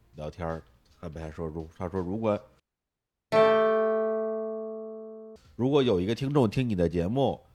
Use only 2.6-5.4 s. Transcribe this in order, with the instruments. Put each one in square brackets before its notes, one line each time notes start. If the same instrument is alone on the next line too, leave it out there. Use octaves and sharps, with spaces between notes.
[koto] A3 G4